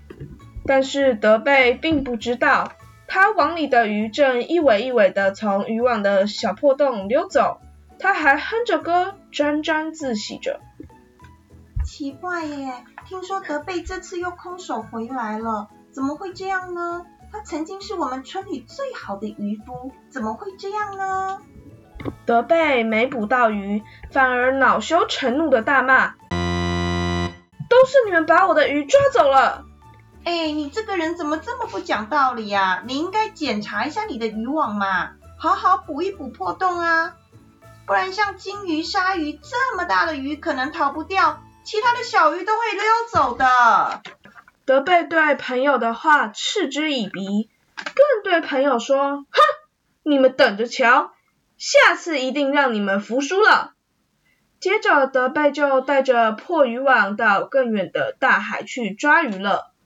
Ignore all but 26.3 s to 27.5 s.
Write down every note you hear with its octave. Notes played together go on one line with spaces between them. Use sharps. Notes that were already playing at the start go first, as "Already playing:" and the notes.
F2 B5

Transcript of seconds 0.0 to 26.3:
但是德贝并不知道，他网里的鱼正一尾一尾的从渔网的小破洞溜走，他还哼着歌，沾沾自喜着。奇怪耶，听说德贝这次又空手回来了，怎么会这样呢？他曾经是我们村里最好的渔夫，怎么会这样呢？德贝没捕到鱼，反而恼羞成怒的大骂